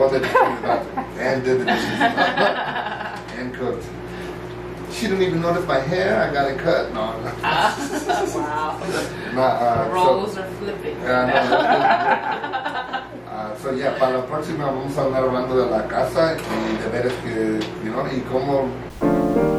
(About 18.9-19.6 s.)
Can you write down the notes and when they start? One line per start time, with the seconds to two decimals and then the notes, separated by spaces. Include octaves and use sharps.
19.01 D3 F3 A3 C#4 F4
19.36 D#3 G3 A#3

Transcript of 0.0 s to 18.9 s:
one that cleaned the bathroom and did the dishes and cooked. She didn't even notice my hair. I got it cut. No, no. wow. Nah, uh, The so- are flipping. Yeah, no, Ah, so yeah, para la próxima vamos a hablar hablando de la casa y de veres que, you know, y cómo,